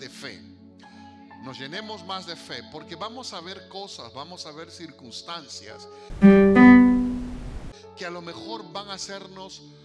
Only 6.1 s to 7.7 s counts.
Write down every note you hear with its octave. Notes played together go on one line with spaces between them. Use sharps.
G3
B3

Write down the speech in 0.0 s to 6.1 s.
de fe. Nos llenemos más de fe, porque vamos a ver cosas, vamos a ver circunstancias